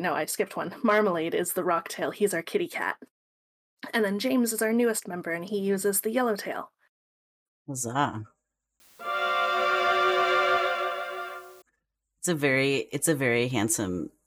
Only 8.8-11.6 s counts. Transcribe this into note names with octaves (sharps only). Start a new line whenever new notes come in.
F#4 C5 D5 F5